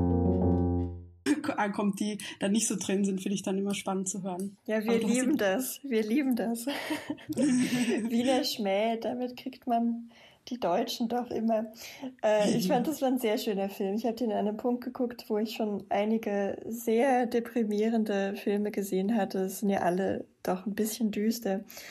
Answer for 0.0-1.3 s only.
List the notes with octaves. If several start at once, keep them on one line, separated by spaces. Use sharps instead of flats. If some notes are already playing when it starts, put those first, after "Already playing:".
Already playing: F2
A#3
F#3
F2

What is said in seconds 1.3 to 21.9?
ankommt, die da nicht so drin sind. Finde ich dann immer spannend zu hören. Ja, wir lieben das. Wir lieben das. Wiener Schmäh, damit kriegt man die Deutschen doch immer. Äh, ich fand, das war ein sehr schöner Film. Ich habe den an einem Punkt geguckt, wo ich schon einige sehr deprimierende Filme gesehen hatte. Es sind ja alle doch ein bisschen düster,